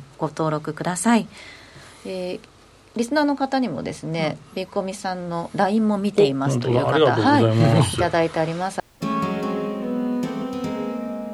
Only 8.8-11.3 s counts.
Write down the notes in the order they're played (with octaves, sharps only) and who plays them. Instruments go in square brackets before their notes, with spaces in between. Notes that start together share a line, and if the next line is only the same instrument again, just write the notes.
[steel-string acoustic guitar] G3 A3 [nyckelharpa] C#4
[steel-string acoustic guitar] F#3 G#3
[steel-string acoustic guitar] F#3 G#3 [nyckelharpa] C4
[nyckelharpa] B3
[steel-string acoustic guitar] G3 A3 [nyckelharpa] C4
[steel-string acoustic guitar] B3
G#3 A#3